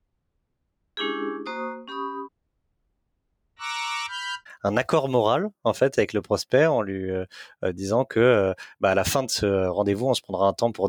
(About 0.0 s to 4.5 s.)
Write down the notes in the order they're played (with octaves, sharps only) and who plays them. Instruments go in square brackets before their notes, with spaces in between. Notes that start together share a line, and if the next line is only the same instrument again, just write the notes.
[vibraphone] G#3 C#4 D4 E4 G4 G#4
A#3 F#4 C5 C#6 D#6
C#4 G4 B5 C#6 D#6
[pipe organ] A#5 C#6 D6 E6 F#6 A#6
B5 F6 G6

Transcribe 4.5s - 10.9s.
un accord moral en fait avec le prospect en lui disant que bah, à la fin de ce rendez-vous, on se prendra un temps pour